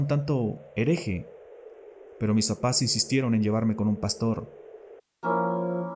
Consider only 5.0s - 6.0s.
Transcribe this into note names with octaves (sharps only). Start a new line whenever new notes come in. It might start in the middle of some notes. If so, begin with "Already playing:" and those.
F3 A#3 C#4 E4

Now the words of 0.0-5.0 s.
un tanto hereje, pero mis papás insistieron en llevarme con un pastor